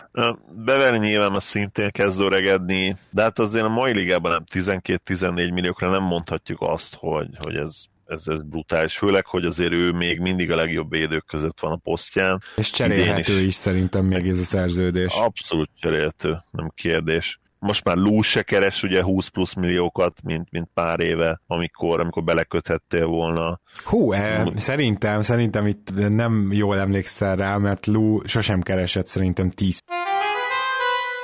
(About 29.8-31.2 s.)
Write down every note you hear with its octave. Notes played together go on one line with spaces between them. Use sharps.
F4
G4
G#4
B4
C5
B4